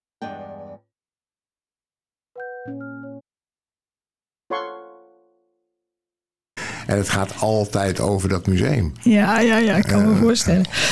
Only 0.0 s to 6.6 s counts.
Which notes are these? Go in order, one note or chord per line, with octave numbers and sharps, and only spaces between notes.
E2 G2 G#3 D4 G5
B4 F#5 G6
A#2 C#4
F6
C#5
F4 A4 C#5 F#5 C6 C#6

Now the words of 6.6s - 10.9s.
En het gaat altijd over dat museum. Ja, ja, ja, ik kan me voorstellen.